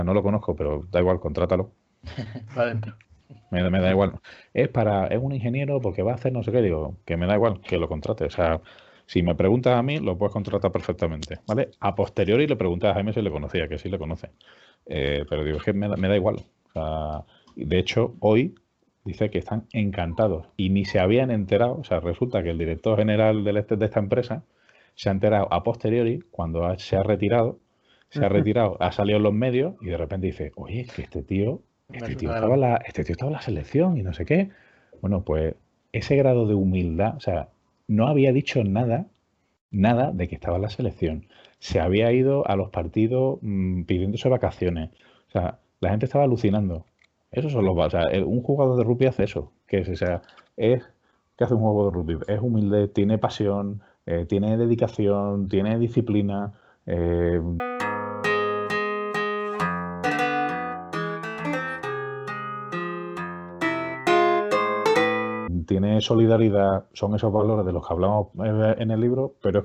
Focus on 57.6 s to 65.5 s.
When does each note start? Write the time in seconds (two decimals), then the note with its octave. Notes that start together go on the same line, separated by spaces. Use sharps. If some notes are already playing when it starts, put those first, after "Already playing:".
Already playing: B3
57.80 G#2
58.24 G#3
58.70 G#3
59.14 G#3
59.60 F2
60.04 D3 B3
60.11 A3
60.19 B3
60.49 F2
60.93 E3 G#3
61.23 A3
61.38 E2
61.45 D4
61.53 C4
61.83 C3 G#4
62.27 G#3
62.72 F3
63.17 F2
63.61 C3 E4
64.07 G#3 F4
64.51 A2 C5
64.86 A4
64.96 A2 B4